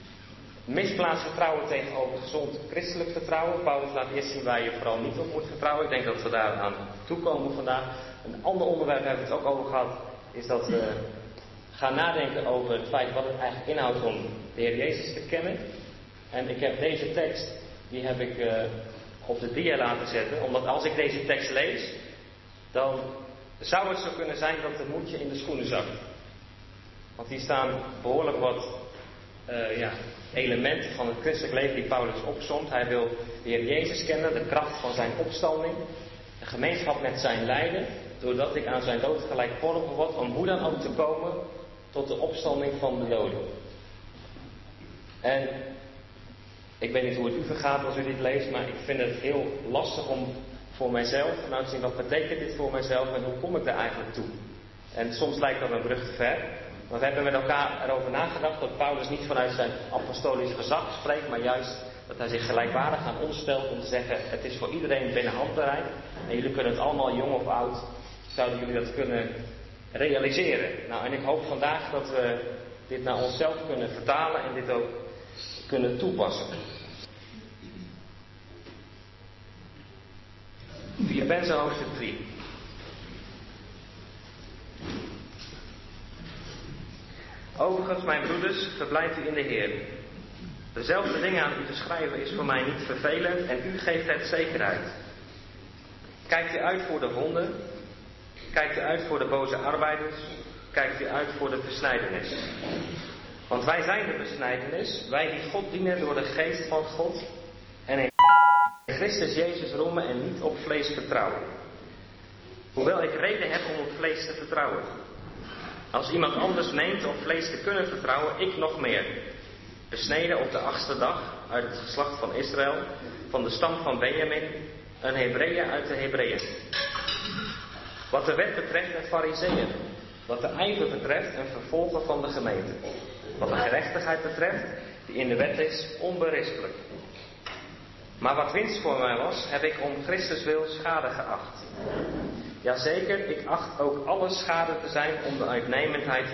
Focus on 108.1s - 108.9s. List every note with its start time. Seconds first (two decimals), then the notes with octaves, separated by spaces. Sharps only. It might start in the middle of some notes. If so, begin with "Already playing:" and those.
108.19 B5
108.24 G#5
108.29 F6